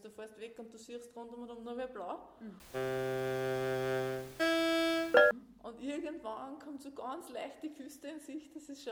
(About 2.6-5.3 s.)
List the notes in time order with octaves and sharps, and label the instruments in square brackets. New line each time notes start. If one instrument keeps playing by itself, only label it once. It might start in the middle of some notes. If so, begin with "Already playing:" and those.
[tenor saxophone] C3
E4
[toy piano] B4 D5